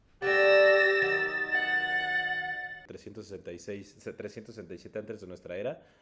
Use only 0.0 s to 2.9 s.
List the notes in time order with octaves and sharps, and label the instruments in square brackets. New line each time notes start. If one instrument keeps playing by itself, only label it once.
[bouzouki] G3 A3 F#4 [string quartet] G4 E6 A#6 [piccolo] A6
[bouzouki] D#3 F#3 D#5
[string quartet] F#5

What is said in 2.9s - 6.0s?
366, 367 antes de nuestra era